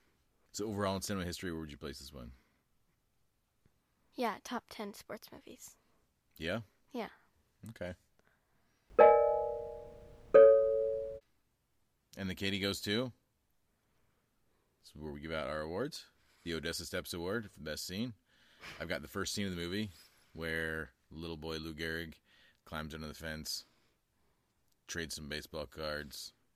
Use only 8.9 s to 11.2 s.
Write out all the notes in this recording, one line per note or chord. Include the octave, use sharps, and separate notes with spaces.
A#4 B4 D5 D#5 G#5
A4 C#5